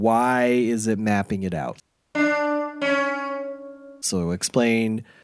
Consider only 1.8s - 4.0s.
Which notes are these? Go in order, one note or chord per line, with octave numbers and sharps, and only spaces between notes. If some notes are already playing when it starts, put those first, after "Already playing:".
D4
C#4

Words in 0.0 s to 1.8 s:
why is it mapping it out?